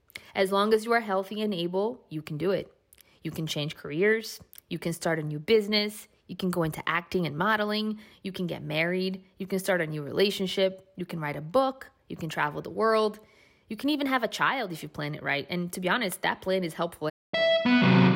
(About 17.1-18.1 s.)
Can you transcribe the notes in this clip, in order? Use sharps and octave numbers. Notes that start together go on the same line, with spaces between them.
E5
B3
C3 F#3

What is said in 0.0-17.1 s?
As long as you are healthy and able, you can do it. You can change careers, you can start a new business, you can go into acting and modeling, you can get married, you can start a new relationship, you can write a book, you can travel the world, you can even have a child if you plan it right. And to be honest, that plan is helpful